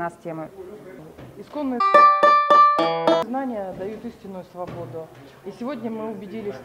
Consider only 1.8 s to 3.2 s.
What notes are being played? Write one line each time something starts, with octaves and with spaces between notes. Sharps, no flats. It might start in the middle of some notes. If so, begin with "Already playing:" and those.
Already playing: G4
D5
D5
D5
E3
E4